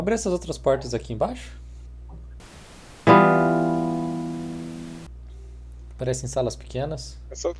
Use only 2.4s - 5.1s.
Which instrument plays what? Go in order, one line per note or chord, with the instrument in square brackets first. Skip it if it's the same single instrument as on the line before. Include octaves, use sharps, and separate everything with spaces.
[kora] E3 G3 B3 F4